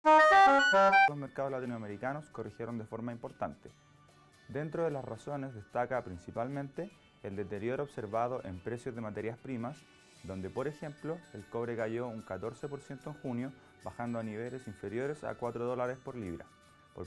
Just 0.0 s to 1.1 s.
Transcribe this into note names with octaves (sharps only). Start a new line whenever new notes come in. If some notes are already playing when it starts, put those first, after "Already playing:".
D#4
D#5
G4
C#4
F#6
G3
G5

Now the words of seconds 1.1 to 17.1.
los mercados latinoamericanos corrigieron de forma importante. Dentro de las razones destaca principalmente el deterioro observado en precios de materias primas, donde por ejemplo el cobre cayó un 14% en junio, bajando a niveles inferiores a 4 dólares por libra por